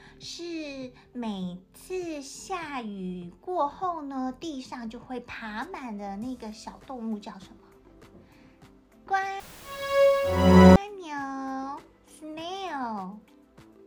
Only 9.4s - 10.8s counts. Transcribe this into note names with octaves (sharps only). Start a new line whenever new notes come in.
C#5
F2 F#3 B5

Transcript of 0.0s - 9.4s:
是每次下雨过后呢，地上就会爬满的那个小动物，叫什么？蜗